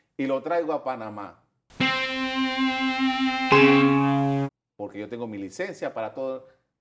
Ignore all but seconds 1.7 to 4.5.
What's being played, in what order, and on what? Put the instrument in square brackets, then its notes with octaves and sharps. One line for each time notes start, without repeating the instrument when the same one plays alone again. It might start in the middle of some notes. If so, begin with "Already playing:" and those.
[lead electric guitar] C4
[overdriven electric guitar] C#3 [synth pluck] G#4 C6 E7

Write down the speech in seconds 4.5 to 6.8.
porque yo tengo mi licencia para todo,